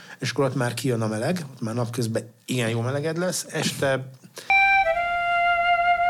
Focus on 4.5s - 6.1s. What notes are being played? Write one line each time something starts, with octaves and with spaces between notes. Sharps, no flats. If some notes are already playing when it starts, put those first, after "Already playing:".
Already playing: G5
E5
F5